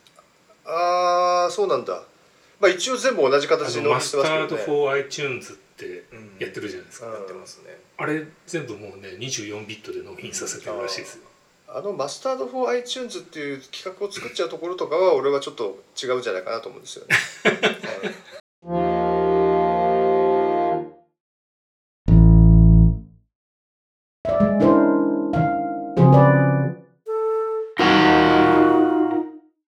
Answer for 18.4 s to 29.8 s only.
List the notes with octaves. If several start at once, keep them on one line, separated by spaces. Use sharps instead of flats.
D#2 F3
A1
D5 E5
G#3
C#4 D4 E4 A#4 C5
D#3 F5
C#3 F3 C4 F#4 G#4 C5
B4 D5
A4
D#4 F4 F#4 A#4 F#5